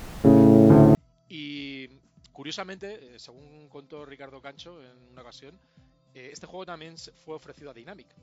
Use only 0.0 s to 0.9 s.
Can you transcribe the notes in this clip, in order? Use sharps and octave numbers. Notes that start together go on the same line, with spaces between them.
A2 C#3
D2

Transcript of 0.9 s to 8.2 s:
Y curiosamente, eh, según contó Ricardo Cancho en una ocasión, eh, este juego también fue ofrecido a Dynamic.